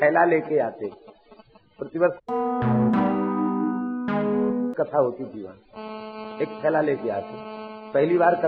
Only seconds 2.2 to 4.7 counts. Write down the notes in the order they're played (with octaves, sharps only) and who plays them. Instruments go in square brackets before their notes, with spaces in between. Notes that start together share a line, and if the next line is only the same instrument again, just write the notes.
[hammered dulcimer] B3 [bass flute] A#4
[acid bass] B2 [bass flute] A3
[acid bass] G3 [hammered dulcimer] B3 [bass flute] D#4
[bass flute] D#3 [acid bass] G#3
[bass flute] B3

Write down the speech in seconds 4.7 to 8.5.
कथा होती थी वहाँ। एक थैला लेके आते। पहली बार